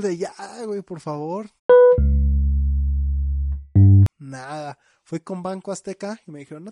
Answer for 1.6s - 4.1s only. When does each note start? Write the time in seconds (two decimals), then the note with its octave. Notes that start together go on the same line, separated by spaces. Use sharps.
1.69 B4
1.98 C#2
3.76 G2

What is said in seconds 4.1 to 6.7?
Nada. Fui con Banco Azteca y me dijeron, no